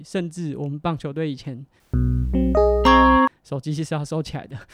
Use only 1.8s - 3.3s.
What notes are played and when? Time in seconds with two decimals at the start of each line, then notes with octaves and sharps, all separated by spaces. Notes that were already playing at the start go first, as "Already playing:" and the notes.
1.94 B1 B2
2.34 F#3 C4
2.55 G#4 D#5
2.85 C4 A#5 C#6 G#6